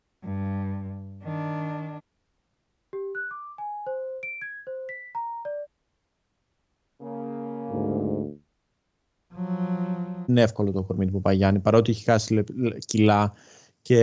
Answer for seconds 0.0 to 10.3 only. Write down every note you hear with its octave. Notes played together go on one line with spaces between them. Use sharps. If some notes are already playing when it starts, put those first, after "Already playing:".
G2
D#3 D4
G4
F#6
D6
G#5
C5
D7
G#6
C5
B6
A#5
D5
C#3 A#3
D2 G#2
F3 F#3